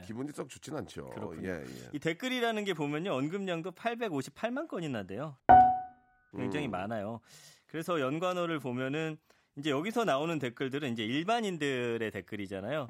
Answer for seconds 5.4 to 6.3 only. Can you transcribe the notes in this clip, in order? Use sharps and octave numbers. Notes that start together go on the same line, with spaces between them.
F#5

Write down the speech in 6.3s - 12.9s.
굉장히 음. 많아요. 그래서 연관어를 보면은 이제 여기서 나오는 댓글들은 이제 일반인들의 댓글이잖아요.